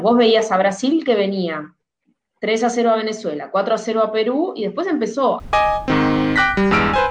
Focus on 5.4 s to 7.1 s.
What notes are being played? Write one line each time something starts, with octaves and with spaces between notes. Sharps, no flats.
D#5 G#5 D6
G#2 D#3 C4
G5 D6 F#6 A#6 B6
G3
E2 G2 G#3 E6 F6 D7
B4 C5 G#5